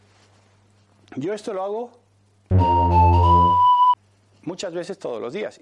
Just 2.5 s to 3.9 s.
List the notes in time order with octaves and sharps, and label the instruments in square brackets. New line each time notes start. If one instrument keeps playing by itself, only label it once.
[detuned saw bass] F#2
[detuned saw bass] F2 [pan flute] A#5
[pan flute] A5
A#5
B5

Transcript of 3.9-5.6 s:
muchas veces todos los días.